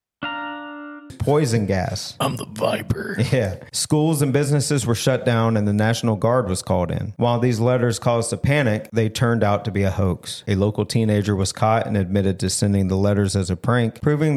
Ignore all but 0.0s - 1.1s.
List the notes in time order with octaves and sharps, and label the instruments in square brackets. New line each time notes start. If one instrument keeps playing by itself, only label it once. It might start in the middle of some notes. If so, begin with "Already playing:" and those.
[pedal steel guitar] D4 F5 A#5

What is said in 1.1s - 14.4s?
poison gas. I'm the Viper. Yeah. Schools and businesses were shut down and the National Guard was called in. While these letters caused a panic, they turned out to be a hoax. A local teenager was caught and admitted to sending the letters as a prank, proving